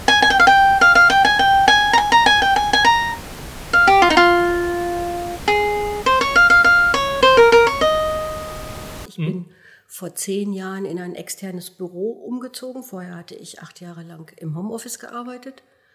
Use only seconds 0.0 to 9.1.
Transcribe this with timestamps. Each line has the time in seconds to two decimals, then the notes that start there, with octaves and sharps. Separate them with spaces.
0.08 G#5
0.22 G#5
0.30 G5
0.40 F5
0.47 G5
0.81 F5
0.95 F5
1.10 G5
1.25 G#5
1.39 G5
1.68 G#5
1.93 A#5
1.98 G#5
2.12 A#5
2.26 G#5
2.42 G5
2.56 G#5
2.73 G#5
2.85 A#5
3.73 F5
3.87 G4
4.02 F4
4.10 D#4
4.17 F4
5.48 G#4
6.06 C5
6.21 C#5
6.36 F5
6.50 F5
6.64 F5
6.94 C#5
7.23 C5
7.37 A#4
7.52 A#4
7.67 C#5
7.81 D#5